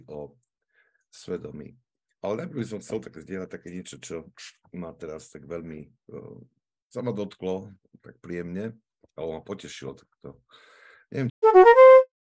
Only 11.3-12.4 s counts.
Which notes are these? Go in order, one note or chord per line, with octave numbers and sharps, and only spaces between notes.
A4
F#4
A#4
C5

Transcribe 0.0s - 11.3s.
o svedomí. Ale najprv by som chcel tak zdieľať také niečo, čo ma teraz tak veľmi uh, sa ma dotklo tak príjemne, alebo ma potešilo takto Neviem,